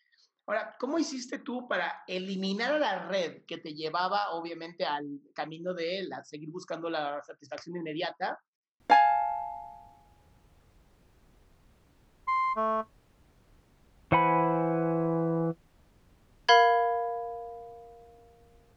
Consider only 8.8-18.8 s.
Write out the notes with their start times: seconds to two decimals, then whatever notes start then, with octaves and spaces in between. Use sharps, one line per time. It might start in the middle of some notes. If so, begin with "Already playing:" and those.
8.90 F5 G#5 A5
12.27 C6
12.56 A3
14.12 E3 C5 F#5 G#5 B5
16.49 A#4 F5 B5 G#6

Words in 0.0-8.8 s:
Ahora, ¿cómo hiciste tú para eliminar la red que te llevaba obviamente al camino de él, a seguir buscando la satisfacción inmediata?